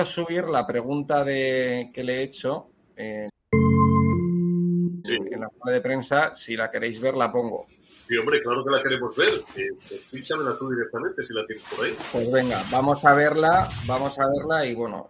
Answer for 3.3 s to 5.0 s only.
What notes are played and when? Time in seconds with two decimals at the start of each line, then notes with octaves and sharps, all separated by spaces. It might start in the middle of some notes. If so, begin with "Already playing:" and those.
3.53 F#2 C#3 A3 C6
4.13 F3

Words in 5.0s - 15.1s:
sí. en la sala de prensa. Si la queréis ver, la pongo. Sí, hombre, claro que la queremos ver. Eh, píchamela tú directamente si la tienes por ahí. Pues venga, vamos a verla, vamos a verla y bueno,